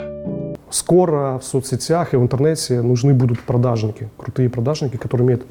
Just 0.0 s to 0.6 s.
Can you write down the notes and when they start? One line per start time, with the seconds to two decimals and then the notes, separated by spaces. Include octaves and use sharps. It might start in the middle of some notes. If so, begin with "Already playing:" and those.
Already playing: D2 D5
0.25 C#3 E3 G3